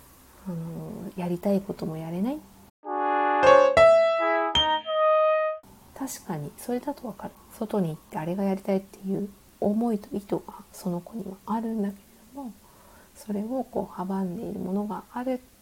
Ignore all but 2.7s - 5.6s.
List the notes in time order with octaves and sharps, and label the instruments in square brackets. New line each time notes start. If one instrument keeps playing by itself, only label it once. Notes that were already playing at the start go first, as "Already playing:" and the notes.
[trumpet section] D4 F#4 G#4
[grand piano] C5 C#5
E5
[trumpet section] E4 G#4
[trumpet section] D#4 A#5 [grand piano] G7
[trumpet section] D#5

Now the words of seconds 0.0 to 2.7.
あのやりたいこともやれない。